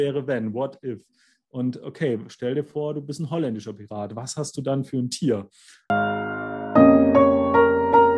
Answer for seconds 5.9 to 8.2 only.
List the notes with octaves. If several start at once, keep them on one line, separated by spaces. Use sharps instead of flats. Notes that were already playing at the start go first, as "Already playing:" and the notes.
Already playing: G#1 G#2 G#3 F5 F6
F1 F2 C#3 A#3 C#4 D#5 D#6
C#5 C#6
A#4 A#5
A#4 A#5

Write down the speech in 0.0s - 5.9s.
wäre wenn, what if? Und okay, stell dir vor, du bist ein holländischer Pirat. Was hast du dann für ein Tier?